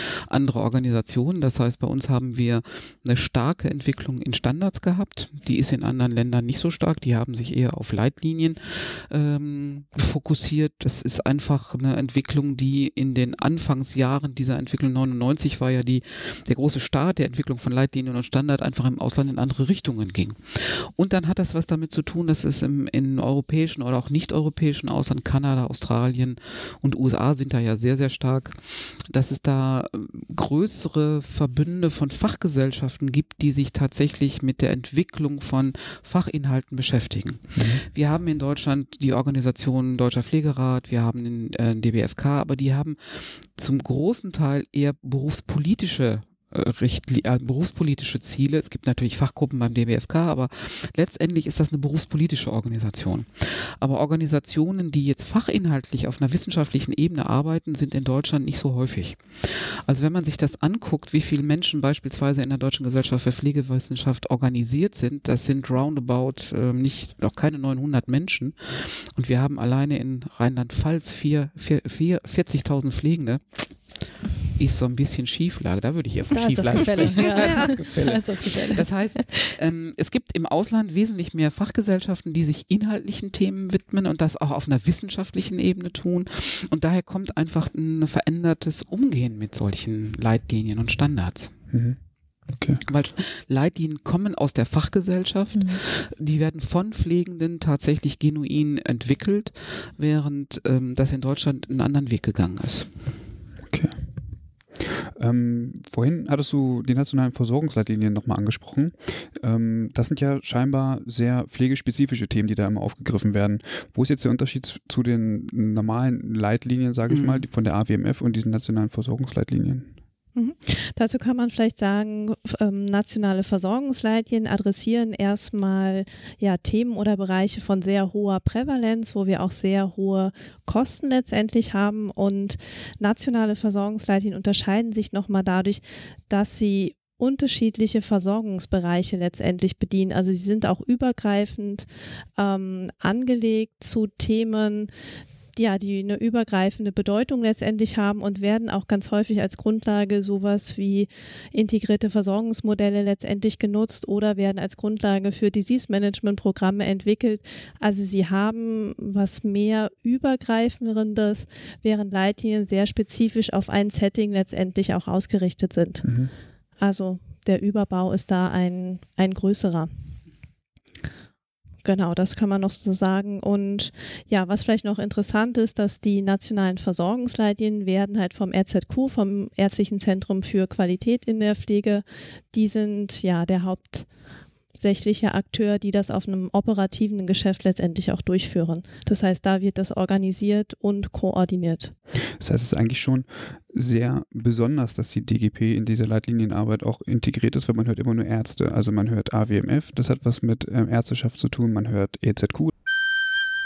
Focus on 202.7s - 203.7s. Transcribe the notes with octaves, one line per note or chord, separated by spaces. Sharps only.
G6